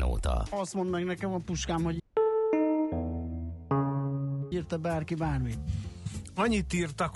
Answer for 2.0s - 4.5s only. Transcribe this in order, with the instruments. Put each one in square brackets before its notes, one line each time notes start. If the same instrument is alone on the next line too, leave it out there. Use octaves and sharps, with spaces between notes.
[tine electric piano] A4
D#4
E2
C#3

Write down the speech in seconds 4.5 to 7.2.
írta bárki bármit. Annyit írtak,